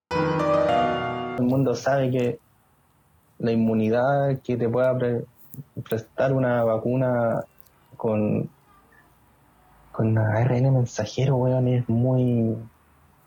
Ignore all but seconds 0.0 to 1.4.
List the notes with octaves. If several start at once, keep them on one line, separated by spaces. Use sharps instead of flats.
F2 D#3 B4
D5
D#5
B2 F5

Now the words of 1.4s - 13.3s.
el mundo sabe que la inmunidad que te pueda prestar una vacuna con con ARN mensajero, weón, es muy